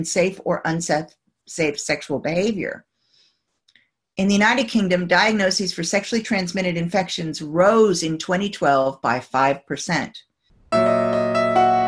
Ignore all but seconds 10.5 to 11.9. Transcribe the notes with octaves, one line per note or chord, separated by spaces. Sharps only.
A#2 F#3 E5
D#5
D#5
E5
F#4 F#5